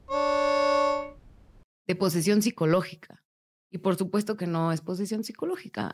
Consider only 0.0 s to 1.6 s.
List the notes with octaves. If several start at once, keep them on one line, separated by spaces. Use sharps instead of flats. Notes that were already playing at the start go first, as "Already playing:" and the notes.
D4 C#5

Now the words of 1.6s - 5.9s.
de posesión psicológica. Y por supuesto que no es posesión psicológica.